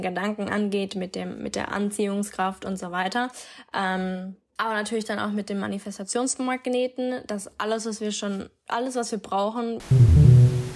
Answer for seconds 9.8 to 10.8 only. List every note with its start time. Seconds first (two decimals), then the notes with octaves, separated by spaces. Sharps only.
9.91 C3
9.99 A#2
10.08 E2
10.16 D3
10.25 B2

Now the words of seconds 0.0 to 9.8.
Gedanken angeht, mit dem, mit der Anziehungskraft und so weiter. Ähm, aber natürlich dann auch mit dem Manifestationsmagneten, dass alles, was wir schon, alles, was wir brauchen,